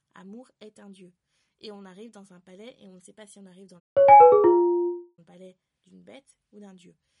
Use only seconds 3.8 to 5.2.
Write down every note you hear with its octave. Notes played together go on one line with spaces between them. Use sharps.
C#5
G#5
B4
G#4
F4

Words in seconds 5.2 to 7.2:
le palais d'une bête ou d'un dieu.